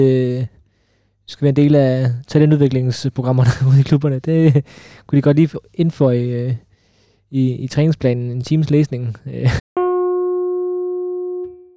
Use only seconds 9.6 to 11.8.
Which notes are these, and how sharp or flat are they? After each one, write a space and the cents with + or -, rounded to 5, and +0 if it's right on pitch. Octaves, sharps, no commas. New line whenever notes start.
F#4 -45